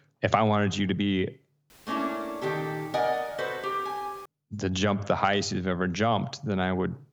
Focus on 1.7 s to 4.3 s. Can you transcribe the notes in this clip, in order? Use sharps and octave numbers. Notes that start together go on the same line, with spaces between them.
A3 A#3 C#4 D4 E4
A#2 D#3 G4 A4
A#4 D5 D#5 F#5 G#5
F#4 A4 B4 C5
G4
G#5